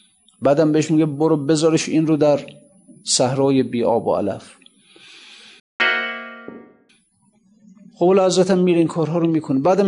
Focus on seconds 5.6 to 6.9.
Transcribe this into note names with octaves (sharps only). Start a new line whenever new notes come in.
A#3 F#4 C5 D#5 E5 F#5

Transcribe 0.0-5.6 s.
بعدم بهش میگه برو بذارش این رو در صحرای بی آب و علف.